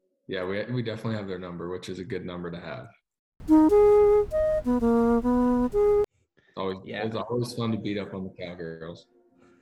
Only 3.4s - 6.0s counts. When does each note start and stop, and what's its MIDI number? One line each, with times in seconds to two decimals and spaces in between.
3.49 3.68 63
3.70 4.20 68
4.32 4.58 75
4.65 4.78 59
4.81 5.21 58
5.23 5.66 59
5.73 6.01 68